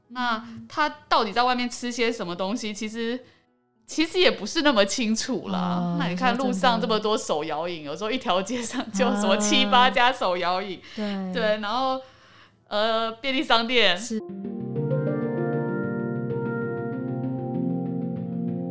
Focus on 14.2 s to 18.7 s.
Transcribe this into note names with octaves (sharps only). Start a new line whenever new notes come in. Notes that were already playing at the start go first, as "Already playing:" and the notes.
Already playing: F4
G3
A#3 G4
C3
D3 A#4
D3 C5
A#3 D5
A#3 A#4
D3 F4
D3 A#4
G3
A#2
C3
C3
A#2 A#4
A#3 F4
A#2
A#2
A#3 C4
C3
A#3 C4
A#2
F3 C4
A#3
A#3 C4
A#3
A#2 A#3
F3
A#2 C4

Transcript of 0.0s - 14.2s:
那他到底在外面吃些什么东西？其实其实也不是那么清楚啦。哦、那你看路上这么多手摇饮，有时候一条街上就什么七八家手摇饮，对。对，然后呃便利商店